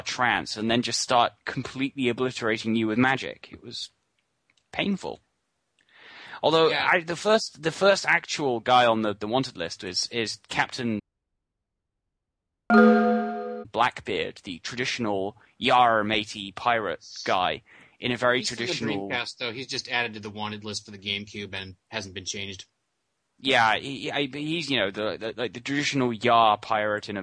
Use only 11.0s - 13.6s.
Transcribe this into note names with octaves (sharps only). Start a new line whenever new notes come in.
A3 G#4 B4